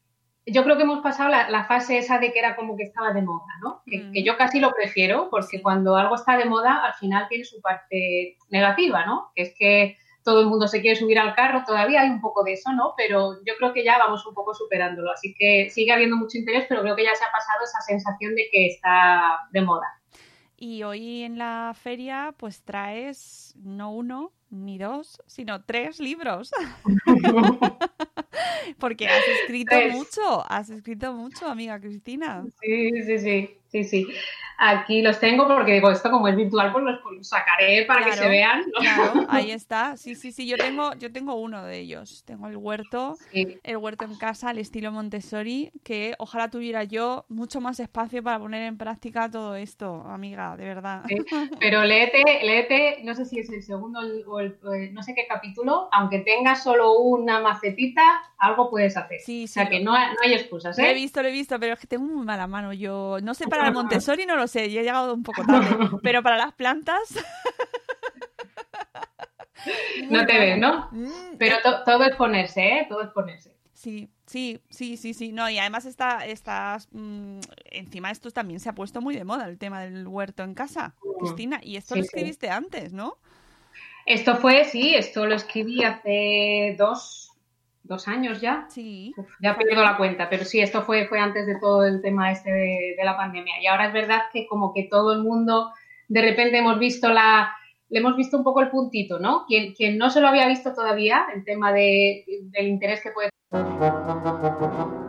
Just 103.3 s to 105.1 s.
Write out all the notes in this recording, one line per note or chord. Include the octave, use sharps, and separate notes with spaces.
F#2 E3 F#3 B3
D#3
E3
E3
D#3
C2 C3 D#3 F#3 B3 F#4
E3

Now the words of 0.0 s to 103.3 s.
Yo creo que hemos pasado la, la fase esa de que era como que estaba de moda, ¿no? Que, Mm. que yo casi lo prefiero, porque cuando algo está de moda, al final tiene su parte negativa, ¿no? Que es que todo el mundo se quiere subir al carro, todavía hay un poco de eso, ¿no? Pero yo creo que ya vamos un poco superándolo, así que sigue habiendo mucho interés, pero creo que ya se ha pasado esa sensación de que está de moda. Y hoy en la feria pues traes no uno ni dos, sino tres libros. Porque has escrito Pues- mucho, has escrito mucho, amiga Cristina. Sí, sí, sí, sí, sí. Aquí los tengo porque digo, esto como es virtual, pues los pues, sacaré para que se vean. ¿no? Claro, ahí está. Sí, sí, sí. Yo tengo, yo tengo uno de ellos. Tengo el huerto, Sí. el huerto en casa, al estilo Montessori, que ojalá tuviera yo mucho más espacio para poner en práctica todo esto, amiga, de verdad. Sí, Pero léete, léete, no sé si es el segundo o el, el- no sé qué capítulo, aunque tengas solo una macetita, algo puedes hacer. Sí, o sea sí, que no, hay- no hay excusas, Lo he ¿eh? visto, lo he visto, pero es que tengo muy mala mano. Yo no sé para el Montessori, no lo sé, ya he llegado un poco tarde, pero para las plantas. No te ves, ¿no? Mm, Pero to- todo es ponerse, ¿eh? Todo es ponerse. Sí, sí, sí, sí, sí. No, y además está, estás mm, encima esto también se ha puesto muy de moda el tema del huerto en casa, Mm, Cristina. Y esto sí, lo sí. escribiste antes, ¿no? Esto fue, sí, esto lo escribí hace dos, dos años ya. Sí. Uf, ya pierdo la cuenta, pero sí, esto fue, fue antes de todo el tema este de, de la pandemia. Y ahora es verdad que como que todo el mundo, de repente hemos visto la, le hemos visto un poco el puntito, ¿no? Quien, quien no se lo había visto todavía, el tema de, del interés que puede